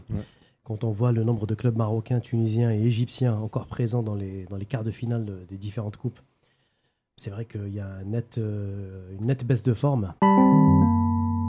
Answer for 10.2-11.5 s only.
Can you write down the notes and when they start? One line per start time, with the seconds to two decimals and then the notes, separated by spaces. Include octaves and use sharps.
10.22 G3 A5 B5
10.37 C4
10.52 D#3
10.67 F#2
10.82 A#3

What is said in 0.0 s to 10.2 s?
Ouais. Quand on voit le nombre de clubs marocains, tunisiens et égyptiens encore présents dans les, quarts de finale de- des différentes coupes, c'est vrai qu'il y a euh, une nette baisse de forme.